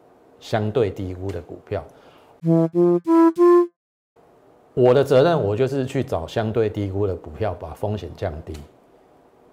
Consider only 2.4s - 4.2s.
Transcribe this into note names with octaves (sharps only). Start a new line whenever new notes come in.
E3
F3
E4
F4